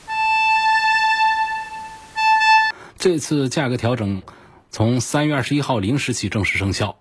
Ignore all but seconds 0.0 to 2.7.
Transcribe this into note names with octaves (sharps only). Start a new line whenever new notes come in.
A5
A5
A5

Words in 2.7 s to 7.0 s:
这次价格调整。从三月二十一号零时起正式生效。